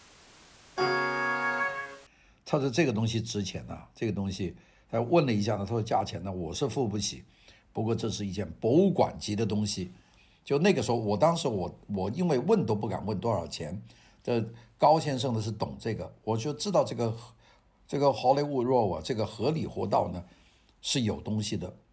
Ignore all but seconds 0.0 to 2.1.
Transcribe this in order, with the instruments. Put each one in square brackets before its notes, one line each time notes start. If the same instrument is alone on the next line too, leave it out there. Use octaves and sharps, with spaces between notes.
[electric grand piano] C#3 F5 [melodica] B3 A#4 G#5 [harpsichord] F#4 [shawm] C#5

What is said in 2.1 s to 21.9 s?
他说这个东西值钱呐、这个东西，他问了一下呢，他说价钱呢我是付不起，不过这是一件博物馆级的东西，就那个时候，我当时我我因为问都不敢问多少钱，这高先生呢是懂这个，我就知道这个 这个 Hollywood Road 啊，这个荷里活道呢 是有东西的。